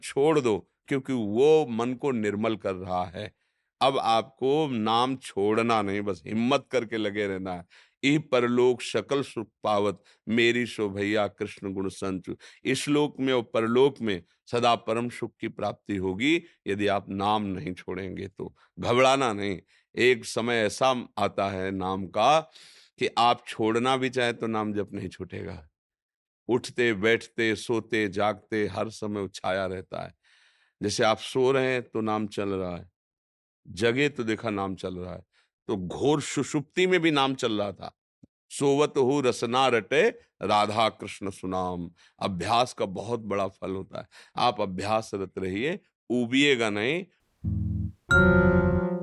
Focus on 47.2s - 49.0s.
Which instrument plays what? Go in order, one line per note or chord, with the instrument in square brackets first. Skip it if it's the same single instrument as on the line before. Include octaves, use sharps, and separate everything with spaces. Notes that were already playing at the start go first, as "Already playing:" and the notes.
[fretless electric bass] E2 G#2
[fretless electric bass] F#1 E2 C3 [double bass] F3 F#3 [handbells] F6